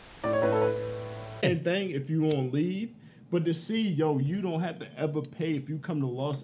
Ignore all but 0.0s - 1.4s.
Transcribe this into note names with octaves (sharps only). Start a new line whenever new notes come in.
A2 D5
C#5
A2 B4
A4
B4